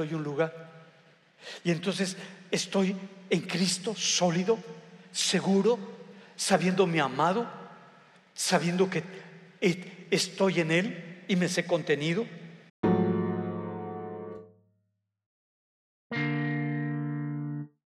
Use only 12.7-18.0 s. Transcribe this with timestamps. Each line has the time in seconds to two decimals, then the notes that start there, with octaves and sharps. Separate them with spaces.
12.83 G#2 F3 F#3 A3
16.11 D3 A#3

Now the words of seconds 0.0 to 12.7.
doy un lugar. Y entonces estoy en Cristo sólido, seguro, sabiéndome amado, sabiendo que estoy en Él y me sé contenido.